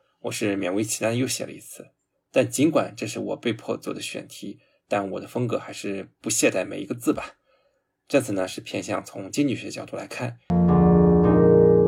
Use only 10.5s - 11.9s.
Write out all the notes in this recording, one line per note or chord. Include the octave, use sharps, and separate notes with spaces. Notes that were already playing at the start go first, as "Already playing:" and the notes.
Already playing: F2 A#3
D2 D3 G#3
A#2 G#3 C4 D#4 A#4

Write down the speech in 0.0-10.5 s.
我是勉为其难又写了一次。但尽管这是我被迫做的选题，但我的风格还是不懈怠每一个字吧。这次呢是偏向从经济学角度来看。